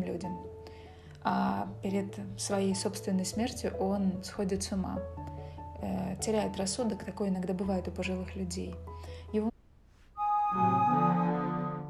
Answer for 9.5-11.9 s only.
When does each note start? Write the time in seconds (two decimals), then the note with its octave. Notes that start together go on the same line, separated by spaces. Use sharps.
10.17 G#5 D#6
10.51 A2 C3 F#3
10.87 D3 F3 B3
11.30 D#6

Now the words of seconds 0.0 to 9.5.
людям— а перед своей собственной смертью он сходит с ума, теряет рассудок, такое иногда бывает у пожилых людей. Его